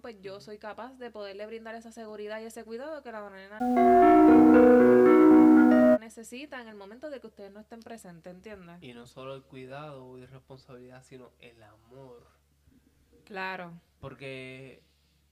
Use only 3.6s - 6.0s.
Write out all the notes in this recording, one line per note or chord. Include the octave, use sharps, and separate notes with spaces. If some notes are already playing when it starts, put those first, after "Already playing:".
Already playing: B3
F#4 F5
D#4
B3 A#4
B3 B4
F#4
D#4
B3
B3
D#5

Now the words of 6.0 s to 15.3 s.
necesita en el momento de que ustedes no estén presentes ¿entiendes? y no solo el cuidado y responsabilidad sino el amor. Claro. Porque